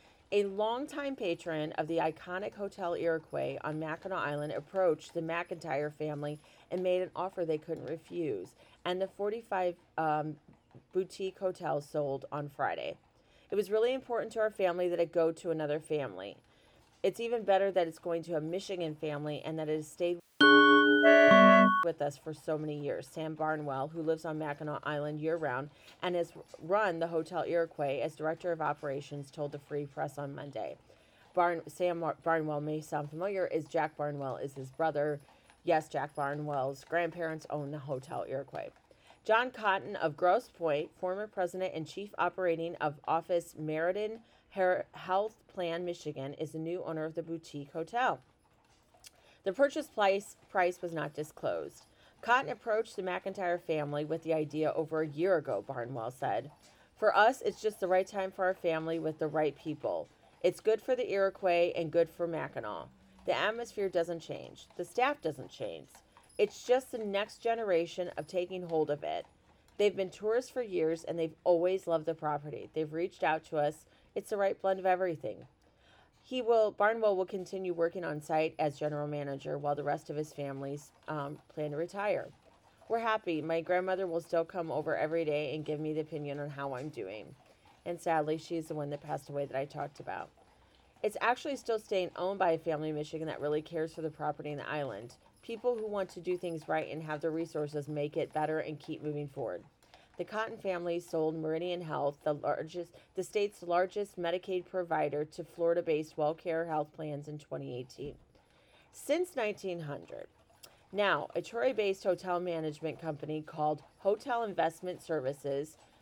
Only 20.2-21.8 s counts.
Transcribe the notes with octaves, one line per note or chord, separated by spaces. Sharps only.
D4 G#4 C#6 F#6 G7
C#5 D5 E5
G3 B3 C#6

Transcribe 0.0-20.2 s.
A longtime patron of the iconic Hotel Iroquois on Mackinac Island approached the McIntyre family and made an offer they couldn't refuse. And the 45 um, boutique hotels sold on Friday. It was really important to our family that it go to another family. It's even better that it's going to a Michigan family and that it has stayed